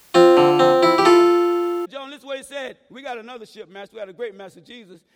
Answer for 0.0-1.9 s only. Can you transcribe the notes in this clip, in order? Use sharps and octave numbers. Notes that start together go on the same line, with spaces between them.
C4 F4
D3
C4
E4
G4
F4 A4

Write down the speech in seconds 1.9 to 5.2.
Jonah, this is what he said. We got another shipmaster, we got a great master, Jesus.